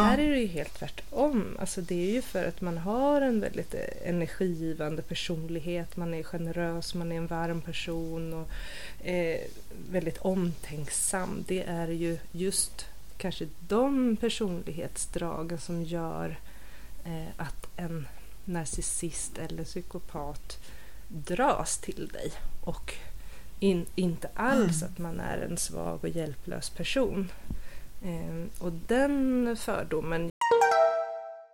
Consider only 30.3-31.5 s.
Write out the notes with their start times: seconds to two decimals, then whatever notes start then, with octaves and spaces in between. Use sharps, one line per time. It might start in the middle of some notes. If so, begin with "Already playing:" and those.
30.41 A#5
30.51 A#4
30.61 G5
30.71 E5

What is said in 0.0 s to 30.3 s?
där är det ju helt tvärtom. Alltså det är ju för att man har en väldigt eh, energigivande personlighet. Man är generös, man är en varm person och eh, väldigt omtänksam. Det är ju just kanske de personlighetsdragen som gör eh, att en narcissist eller psykopat dras till dig och in, inte alls att man är en svag och hjälplös person. Eh, och den fördomen